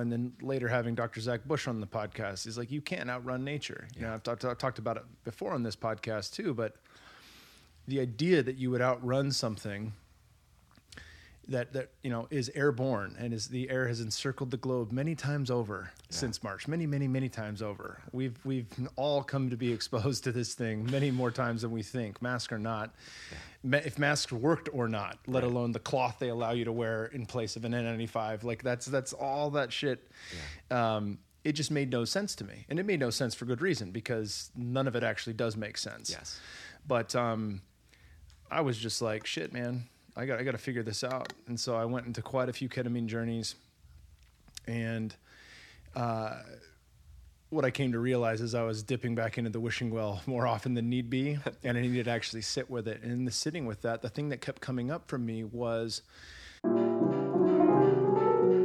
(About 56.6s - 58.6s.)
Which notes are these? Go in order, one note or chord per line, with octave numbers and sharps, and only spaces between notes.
A#2 G3 E4
C#3 E3 G3
B2 F#3 F4
E4
D#4
F4
C3 D#3 G3 G#4
G4
F#4
G4
B2 G3 G#4
A4
A#4
B2 F#3 A#4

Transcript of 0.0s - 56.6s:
And then later having Dr. Zach Bush on the podcast, he's like, you can't outrun nature. You know, I've talked talked about it before on this podcast too, but the idea that you would outrun something that that you know is airborne and is the air has encircled the globe many times over since March, many many many times over. We've we've all come to be exposed to this thing many more times than we think, mask or not. Ma- If masks worked or not, let alone the cloth they allow you to wear in place of an N95, like that's that's all that shit. Um, it just made no sense to me, and it made no sense for good reason because none of it actually does make sense. Yes. But um, I was just like, shit, man, I got I got to figure this out. And so I went into quite a few ketamine journeys, and uh, what I came to realize is I was dipping back into the wishing well more often than need be, and I needed to actually sit with it. And in the sitting with that, the thing that kept coming up for me was